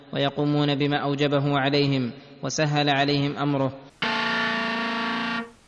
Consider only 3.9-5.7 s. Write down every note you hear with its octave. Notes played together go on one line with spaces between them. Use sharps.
A#3 A4